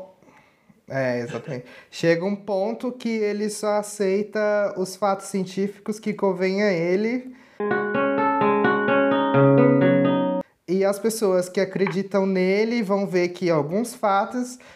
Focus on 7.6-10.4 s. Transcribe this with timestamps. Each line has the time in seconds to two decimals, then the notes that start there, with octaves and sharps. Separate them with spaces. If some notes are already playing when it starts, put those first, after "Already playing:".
Already playing: G#3
7.71 F#4
7.94 C#4
8.18 A4
8.41 G#3
8.64 F#4
8.88 C#4
9.11 D#4
9.34 C#3
9.58 B3
9.81 F#3
10.05 D#4